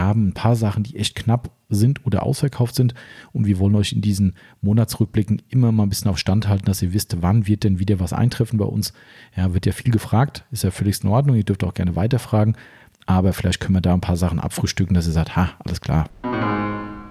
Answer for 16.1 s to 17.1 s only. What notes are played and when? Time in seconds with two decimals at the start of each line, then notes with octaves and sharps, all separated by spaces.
16.24 B2
16.33 A2
16.41 G#2